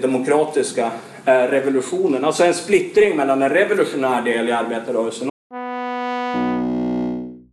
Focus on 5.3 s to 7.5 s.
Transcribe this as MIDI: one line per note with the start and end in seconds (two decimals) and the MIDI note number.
5.53 6.76 59
6.34 7.48 35